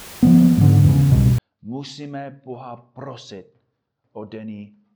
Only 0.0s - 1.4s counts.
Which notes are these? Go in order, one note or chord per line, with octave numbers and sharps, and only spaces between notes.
F3 F#3 B3
G#2 D3
E2 C#3
C2 B2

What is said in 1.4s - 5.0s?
Musíme Boha prosit o denní